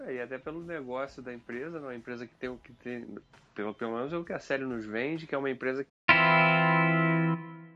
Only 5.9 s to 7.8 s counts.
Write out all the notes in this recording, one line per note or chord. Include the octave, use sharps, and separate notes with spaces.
E3 C4 E4 F4